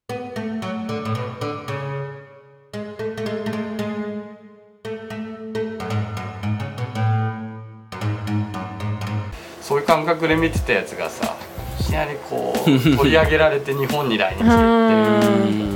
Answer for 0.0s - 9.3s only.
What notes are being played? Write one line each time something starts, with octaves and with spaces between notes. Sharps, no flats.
B3
A3
F#3
D3
A2
B2
D3
C#3
G#3
A3
A3
G#3
A3
G#3
G#3
A3
A3
A3
F#2
G#2
F#2
G#2
C#3
B2
A2
F#2
G#2
G#2
F#2
G#2
F#2
G#2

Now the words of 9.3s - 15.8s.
そういう感覚で見てたやつがさいきなりこう取り上げられて日本に来日してう。